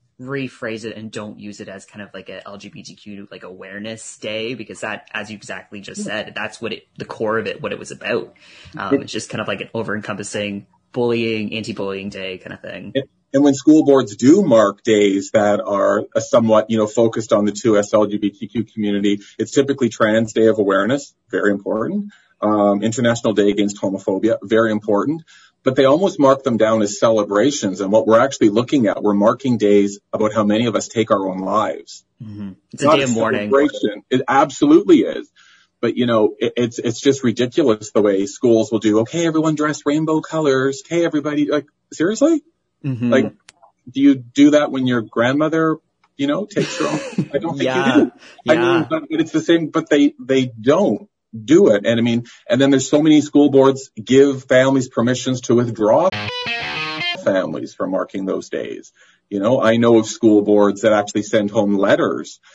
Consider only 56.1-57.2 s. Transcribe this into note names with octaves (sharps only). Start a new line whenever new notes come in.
G#2
B4
A#3
D2
D#3
F4